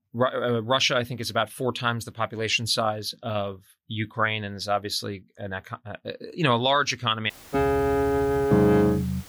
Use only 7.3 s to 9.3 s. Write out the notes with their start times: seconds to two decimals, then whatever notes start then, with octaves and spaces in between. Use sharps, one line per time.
7.54 E1 C#2 C#3 C#4
8.50 E2 G#2 C3 F#3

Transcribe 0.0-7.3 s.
uh, Russia, I think, is about four times the population size of Ukraine and is obviously an, uh, you know, a large economy.